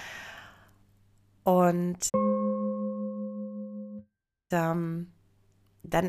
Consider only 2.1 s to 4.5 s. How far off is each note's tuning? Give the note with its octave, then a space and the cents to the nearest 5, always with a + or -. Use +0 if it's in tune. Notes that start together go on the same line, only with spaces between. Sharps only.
G#3 +0 C5 +0 C#6 -40